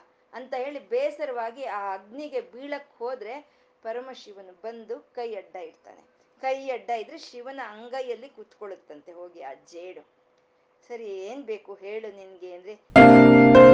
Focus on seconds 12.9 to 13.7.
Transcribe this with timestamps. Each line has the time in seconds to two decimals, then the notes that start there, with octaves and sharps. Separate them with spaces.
12.96 C3 A#3 D4 F5
13.55 C5